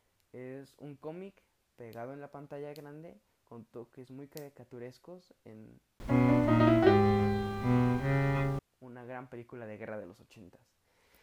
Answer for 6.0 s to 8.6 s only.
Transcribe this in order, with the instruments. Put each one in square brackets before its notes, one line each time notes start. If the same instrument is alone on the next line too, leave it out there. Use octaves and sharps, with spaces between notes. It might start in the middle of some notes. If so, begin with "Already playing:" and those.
[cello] B2 [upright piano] C#4
[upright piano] D4
[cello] A#2 [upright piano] D#4
[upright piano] D#4
E4
F#4
[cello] G#2 [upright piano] G4
[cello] B2
C#3